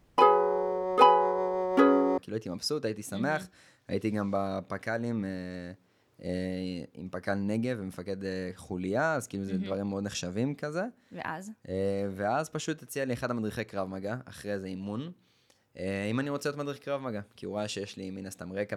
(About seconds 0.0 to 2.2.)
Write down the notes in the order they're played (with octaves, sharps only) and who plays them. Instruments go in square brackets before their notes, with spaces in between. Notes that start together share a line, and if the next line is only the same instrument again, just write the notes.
[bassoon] F#3 [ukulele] G#4 B4 G#5 B5
[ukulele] G#4 B4 G#5 B5
C#4 G#4 B4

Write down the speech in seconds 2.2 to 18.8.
כאילו הייתי מבסוט, הייתי שמח, הייתי גם בפק"לים אה, אה, עם פק"ל נגב ומפקד חוליה, אז כאילו זה דברים מאוד נחשבים כזה. ואז? ואז פשוט הציע לי אחד המדריכי קרב מגע, אחרי איזה אימון, אם אני רוצה להיות מדריך קרב מגע, כי הוא ראה שיש לי מן הסתם רקע